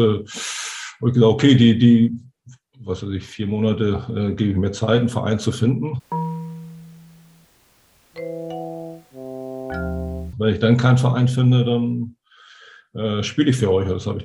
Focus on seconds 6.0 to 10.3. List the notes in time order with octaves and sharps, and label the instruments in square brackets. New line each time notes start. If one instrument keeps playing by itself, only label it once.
[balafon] E3
[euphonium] E3 [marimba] B4 C5
[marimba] F#5
[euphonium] C3
[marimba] D#2 F3 F6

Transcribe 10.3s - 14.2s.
Wenn ich dann keinen Verein finde, dann äh, spiele ich für euch. Das habe ich